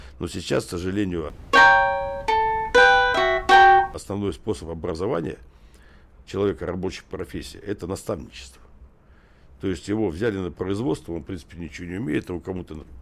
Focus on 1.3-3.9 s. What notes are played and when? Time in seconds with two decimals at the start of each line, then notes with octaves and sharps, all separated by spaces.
1.53 C#5 G5 A#5
2.28 A4
2.75 B4 G5
3.14 F#4 E5
3.49 F#4 G5 A#5